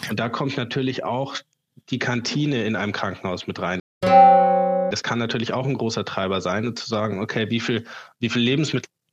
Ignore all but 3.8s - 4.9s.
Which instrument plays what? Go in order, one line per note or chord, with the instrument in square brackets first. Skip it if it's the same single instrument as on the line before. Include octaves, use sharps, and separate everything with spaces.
[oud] F#3 C4